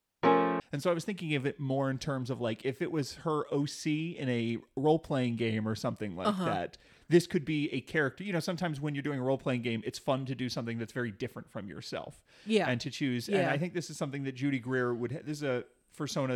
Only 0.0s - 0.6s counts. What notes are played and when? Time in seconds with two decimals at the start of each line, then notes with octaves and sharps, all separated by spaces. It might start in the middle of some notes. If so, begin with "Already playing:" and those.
0.23 F3 A3 C#4 A#4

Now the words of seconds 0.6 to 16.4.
And so I was thinking of it more in terms of like if it was her OC in a role playing game or something like that, this could be a character. You know, sometimes when you're doing a role playing game, it's fun to do something that's very different from yourself. Yeah. And to choose. And I think this is something that Judy Greer would, ha- this is a persona